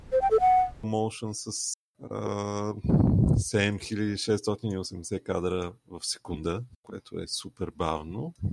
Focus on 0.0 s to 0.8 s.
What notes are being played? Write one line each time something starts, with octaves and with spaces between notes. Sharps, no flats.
C5
G5
A4
F#5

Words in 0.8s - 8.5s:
motion, с а, 7680 кадра в секунда, което е супер бавно,